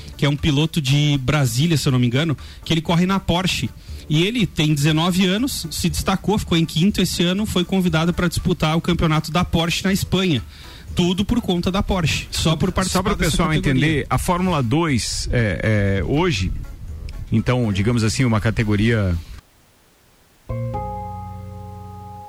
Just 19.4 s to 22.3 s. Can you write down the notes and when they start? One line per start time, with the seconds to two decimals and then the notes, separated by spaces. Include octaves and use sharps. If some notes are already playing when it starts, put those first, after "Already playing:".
20.49 B1 A#2 C5 C#6 E6
20.74 A#1 F#2 G#4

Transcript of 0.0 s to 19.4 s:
que é um piloto de Brasília, se eu não me engano, que ele corre na Porsche. E ele tem 19 anos, se destacou, ficou em quinto esse ano, foi convidado para disputar o campeonato da Porsche na Espanha. Tudo por conta da Porsche. Só por participar Só para o pessoal categoria. entender, a Fórmula 2 é, é, hoje, então, digamos assim, uma categoria